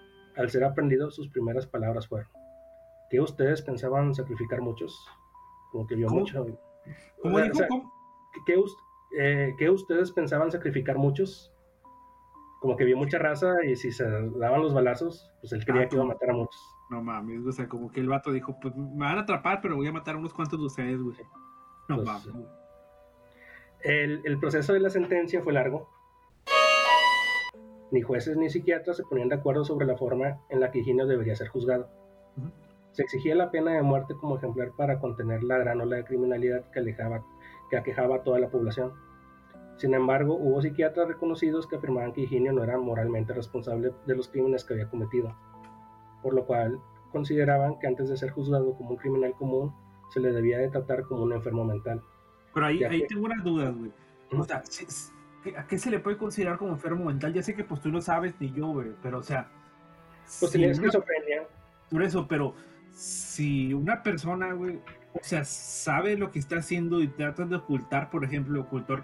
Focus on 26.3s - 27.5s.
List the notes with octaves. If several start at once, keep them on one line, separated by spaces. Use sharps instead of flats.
C#5 D#5
B5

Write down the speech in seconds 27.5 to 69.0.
Ni jueces ni psiquiatras se ponían de acuerdo sobre la forma en la que Higinio debería ser juzgado. Se exigía la pena de muerte como ejemplar para contener la gran ola de criminalidad que, alejaba, que aquejaba a toda la población. Sin embargo, hubo psiquiatras reconocidos que afirmaban que Higinio no era moralmente responsable de los crímenes que había cometido, por lo cual consideraban que antes de ser juzgado como un criminal común, se le debía de tratar como un enfermo mental. Pero ahí, ahí tengo unas dudas, güey. O sea, ¿a qué se le puede considerar como enfermo mental? Ya sé que pues tú no sabes ni yo, güey, pero o sea... Pues tenía esquizofrenia. Por eso, pero si una persona, güey, o sea, sabe lo que está haciendo y trata de ocultar, por ejemplo, ocultó el